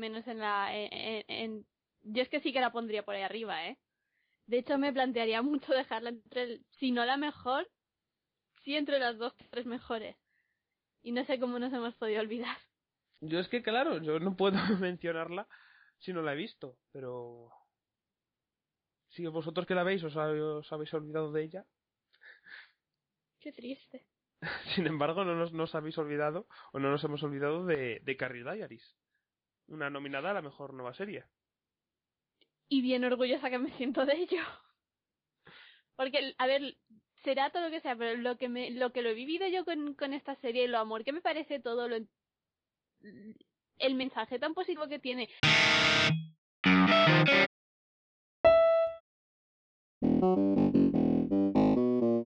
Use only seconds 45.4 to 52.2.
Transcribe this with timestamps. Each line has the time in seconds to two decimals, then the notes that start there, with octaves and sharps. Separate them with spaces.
45.44 D#3 A3
46.66 F#2
46.88 G2 E5
47.06 D#3 F3
47.28 G3 C#4
48.45 E5
50.02 E1
50.22 F#3
50.36 G2
50.56 G1
50.74 F#1
50.93 E1
51.31 G2
51.55 G#1
51.76 B2
52.01 A#2